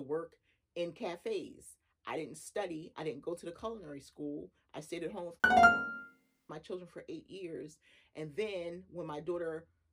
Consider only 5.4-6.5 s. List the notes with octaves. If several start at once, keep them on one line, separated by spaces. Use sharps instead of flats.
F#6
F#5
F5
F6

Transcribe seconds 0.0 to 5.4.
work in cafes. I didn't study. I didn't go to the culinary school. I stayed at home with